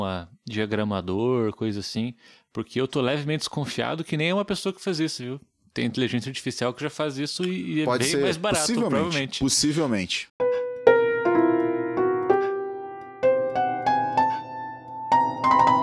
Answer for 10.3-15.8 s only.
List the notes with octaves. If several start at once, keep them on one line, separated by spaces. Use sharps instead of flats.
B4
A#4
F4
E4
F#4
G4
C5
F#5
G#5
A5
A#5
C6
B5
A#5
B5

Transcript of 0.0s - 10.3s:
a diagramador, coisa assim, porque eu tô levemente desconfiado que nem é uma pessoa que faz isso, viu? Tem inteligência artificial que já faz isso e, e é bem ser mais barato, possivelmente, provavelmente. Possivelmente.